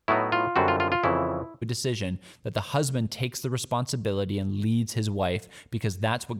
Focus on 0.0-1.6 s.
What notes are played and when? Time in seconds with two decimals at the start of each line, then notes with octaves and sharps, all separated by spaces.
0.08 A2 F#3 B3 D#4 E4
0.32 F4
0.56 F#2 D3 G3 C4 F#4
0.68 F4
0.80 F4
0.92 F4
1.04 F2 C#3 E3 E4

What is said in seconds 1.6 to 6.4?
a decision, that the husband takes the responsibility and leads his wife because that's what